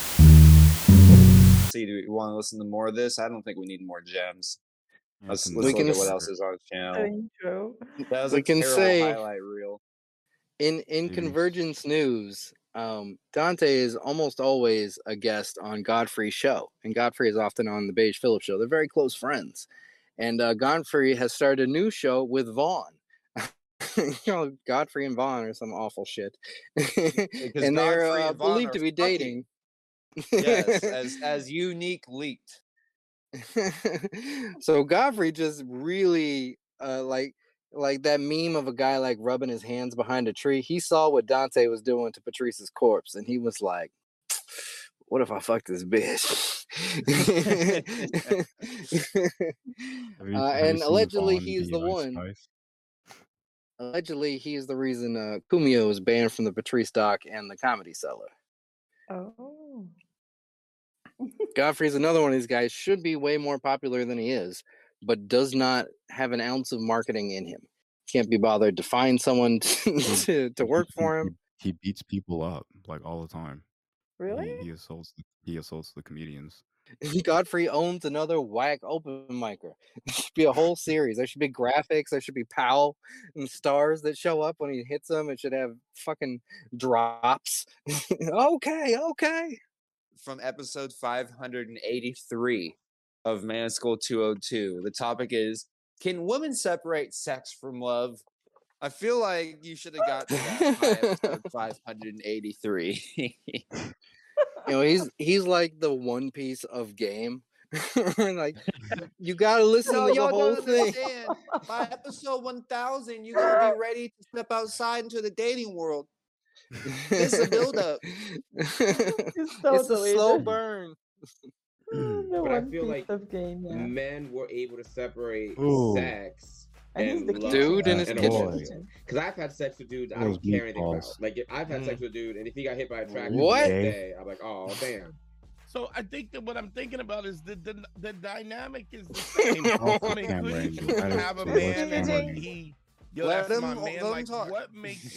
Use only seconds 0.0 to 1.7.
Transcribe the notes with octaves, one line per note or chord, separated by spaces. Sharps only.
D#2
F#2 G3
F#1 B2 F#3